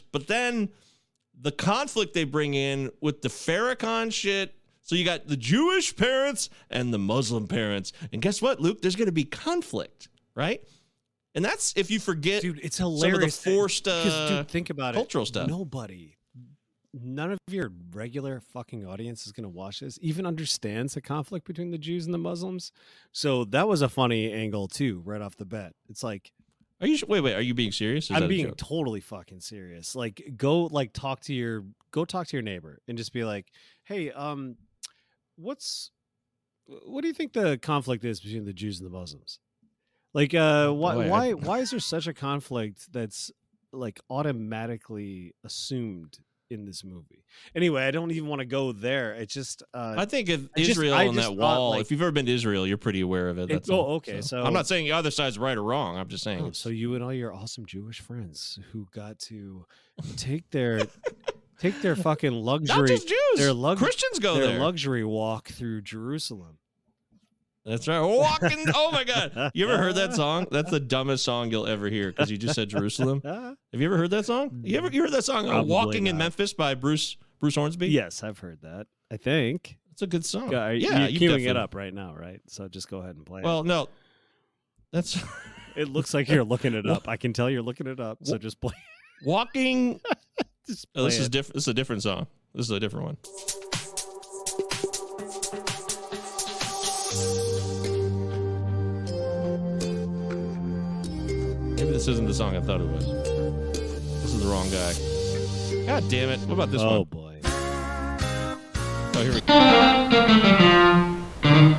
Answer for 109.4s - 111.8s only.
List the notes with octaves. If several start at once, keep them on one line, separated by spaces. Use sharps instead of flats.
D4
C4
A#3
C4
A#3
A3
G3
F3
D3
D#3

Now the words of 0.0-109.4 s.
But then the conflict they bring in with the Farrakhan shit. So you got the Jewish parents and the Muslim parents. And guess what, Luke? There's going to be conflict, right? And that's if you forget dude, it's some of hilarious. the forced uh, dude, think about cultural it. stuff. Nobody, none of your regular fucking audience is going to watch this. Even understands the conflict between the Jews and the Muslims. So that was a funny angle too, right off the bat. It's like Are you wait, wait, are you being serious? I'm being totally fucking serious. Like, go like talk to your go talk to your neighbor and just be like, "Hey, um, what's what do you think the conflict is between the Jews and the Muslims? Like, uh, why boy, I- why why is there such a conflict that's like automatically assumed in this movie? Anyway, I don't even want to go there. It's just uh, I think if I Israel I on that wall, like- if you've ever been to Israel, you're pretty aware of it. That's oh, all. okay, so- I'm not saying the other side's right or wrong. I'm just saying. Oh, so you and all your awesome Jewish friends who got to take their take their fucking luxury not just Jews. their lux- Christians go their there. luxury walk through Jerusalem. That's right. Walking. oh my God. You ever heard that song? That's the dumbest song you'll ever hear because you just said Jerusalem. Have you ever heard that song? You ever you heard that song uh, "Walking in. Memphis" by Bruce Bruce Hornsby? yes, I've heard that. I think. it's a good song. Yeah, yeah, you're queuing it up right now, right? So just go ahead and play it. Well, no, that's it. It looks like you're looking it up. I can tell you're looking it up. So just play. walking. Just Oh, this is different. This is a different song. This is a different one. This isn't the song I thought it was. This is the wrong guy. God damn it! What about this oh one? boy. Oh, here we